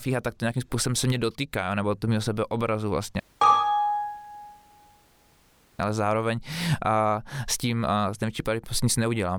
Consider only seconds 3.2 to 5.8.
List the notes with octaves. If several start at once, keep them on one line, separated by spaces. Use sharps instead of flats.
G#5 D6 D#6